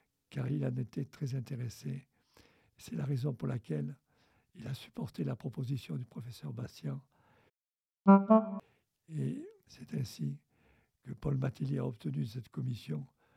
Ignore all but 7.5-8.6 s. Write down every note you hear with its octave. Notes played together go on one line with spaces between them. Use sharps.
G3
A3